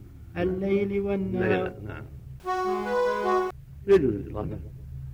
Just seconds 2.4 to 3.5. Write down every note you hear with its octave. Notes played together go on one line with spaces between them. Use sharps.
F#4
G#3
B4
G#3
F#4